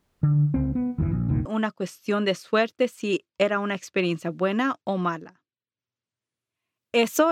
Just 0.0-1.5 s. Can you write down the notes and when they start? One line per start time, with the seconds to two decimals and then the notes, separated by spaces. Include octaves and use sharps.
0.23 D3
0.54 C#2 C4
0.75 B3
0.98 G1 E2 D3 E3
1.12 A#1
1.29 F1 C2 A#2 D#3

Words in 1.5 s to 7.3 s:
una cuestión de suerte si era una experiencia buena o mala. Eso